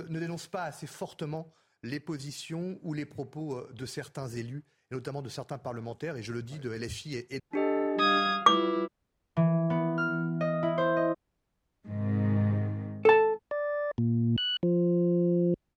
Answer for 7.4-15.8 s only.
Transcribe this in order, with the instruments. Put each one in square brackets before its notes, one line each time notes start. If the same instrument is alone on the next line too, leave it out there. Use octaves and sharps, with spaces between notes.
[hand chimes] D4 G4 D#5 [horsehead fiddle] A4
[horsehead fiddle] G3 F5 [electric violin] D#6 G#6
[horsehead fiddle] G3 F4 [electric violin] E4 [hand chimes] B4 [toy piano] D6
[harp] E3
B3
F6
D#5
E4
C5
D#5
[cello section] G#2 C3 D#3
[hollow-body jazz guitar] A4 A5
[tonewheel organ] D5
A#2
F#6
F3